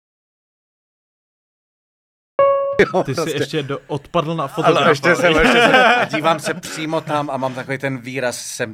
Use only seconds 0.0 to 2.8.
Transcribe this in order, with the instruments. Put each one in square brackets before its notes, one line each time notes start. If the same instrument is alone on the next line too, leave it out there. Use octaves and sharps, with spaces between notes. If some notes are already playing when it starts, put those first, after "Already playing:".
[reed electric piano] C#5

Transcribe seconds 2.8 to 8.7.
Jo, Ty jsi ještě do, odpadl na ale fotografa. ještě jsem, ještě jsem, a dívám se přímo tam a mám takový ten výraz, jsem